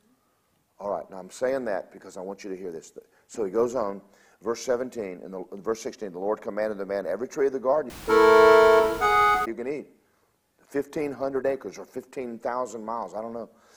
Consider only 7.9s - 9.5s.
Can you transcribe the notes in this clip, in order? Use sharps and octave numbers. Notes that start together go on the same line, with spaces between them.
A3 E4 A4 A#4
G#4 F#5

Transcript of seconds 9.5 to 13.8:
you can eat. 1,500 acres or 15,000 miles, I don't know.